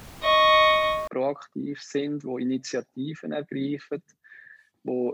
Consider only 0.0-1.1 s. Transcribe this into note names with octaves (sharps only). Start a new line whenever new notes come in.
D#5 C#6